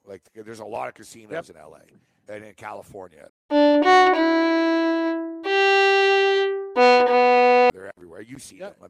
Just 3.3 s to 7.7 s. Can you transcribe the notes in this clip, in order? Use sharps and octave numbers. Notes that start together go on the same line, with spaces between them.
D4
F#4
E4
G4
B3
B3